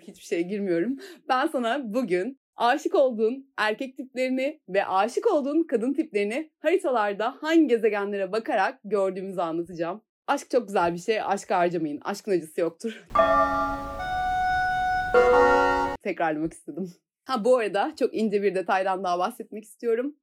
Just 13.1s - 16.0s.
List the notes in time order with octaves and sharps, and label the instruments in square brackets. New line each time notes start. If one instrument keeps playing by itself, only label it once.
[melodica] C#4 [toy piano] E5 D6
[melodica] F#5
[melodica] B3 F#4 F5 [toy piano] B4
[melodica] C#4 F#4 A#5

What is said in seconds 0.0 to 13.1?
Hiçbir şeye girmiyorum. Ben sana bugün aşık olduğun erkek tiplerini ve aşık olduğun kadın tiplerini haritalarda hangi gezegenlere bakarak gördüğümüzü anlatacağım. Aşk çok güzel bir şey. Aşk harcamayın. Aşkın acısı yoktur.